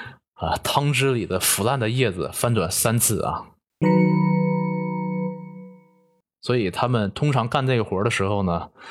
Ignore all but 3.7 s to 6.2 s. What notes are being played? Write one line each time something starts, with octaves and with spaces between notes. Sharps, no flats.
D#3 F#3 B4 A#5 B5 C#7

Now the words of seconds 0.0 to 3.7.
啊，汤汁里的腐烂的叶子翻转三次啊，